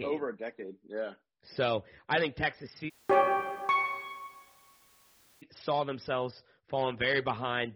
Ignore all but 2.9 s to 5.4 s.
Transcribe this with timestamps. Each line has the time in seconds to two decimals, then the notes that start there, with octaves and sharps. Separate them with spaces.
3.10 G4 C#5 G5
3.69 C#6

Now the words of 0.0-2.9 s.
over a decade. Yeah. So I think Texas